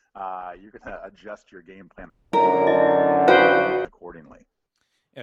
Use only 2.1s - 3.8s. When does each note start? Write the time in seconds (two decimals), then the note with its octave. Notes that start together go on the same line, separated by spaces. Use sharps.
2.33 F#2 D3 A#4
2.67 E4 D#5
3.28 F#4 A4 B4 C5 F5 G5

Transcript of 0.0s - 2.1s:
Uh, you're going to adjust your game plan